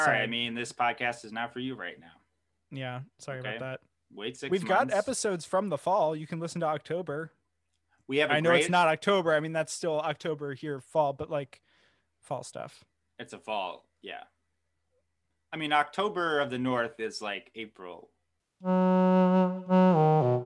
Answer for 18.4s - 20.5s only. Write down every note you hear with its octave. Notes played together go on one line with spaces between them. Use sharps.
F#3
F#3
D#3
B2